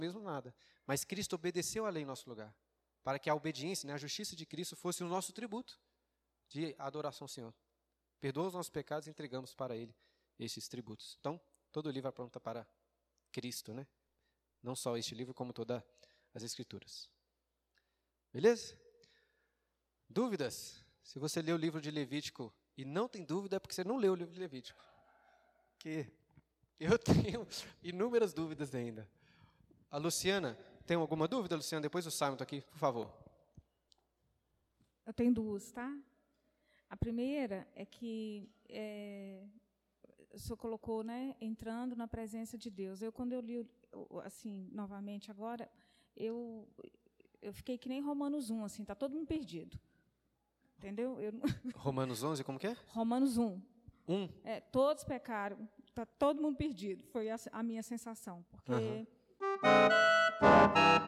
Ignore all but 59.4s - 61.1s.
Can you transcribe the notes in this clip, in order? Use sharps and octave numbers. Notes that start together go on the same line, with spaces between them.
G4
D3 G#3 C4 D#5 F#5 D#6
E5 F#6
E2 G2 C#3 G#3 D4
G2 E3 G#5 A#5 E6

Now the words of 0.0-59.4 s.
mesmos, nada. Mas Cristo obedeceu a lei em nosso lugar, para que a obediência, né, a justiça de Cristo fosse o nosso tributo de adoração ao Senhor. Perdoa os nossos pecados e entregamos para Ele estes tributos. Então, todo livro aponta para Cristo, né? Não só este livro, como todas as Escrituras. Beleza? Dúvidas? Se você leu o livro de Levítico e não tem dúvida, é porque você não leu o livro de Levítico. Que eu tenho inúmeras dúvidas ainda. A Luciana, tem alguma dúvida, Luciana? Depois o Simon está aqui, por favor. Eu tenho duas, tá? A primeira é que é, o senhor colocou, né, entrando na presença de Deus. Eu, quando eu li, assim, novamente agora, eu, eu fiquei que nem Romanos 1, assim, está todo mundo perdido. Entendeu? Eu... Romanos 11, como que é? Romanos 1. 1? É, todos pecaram, está todo mundo perdido, foi a, a minha sensação. Porque uhum.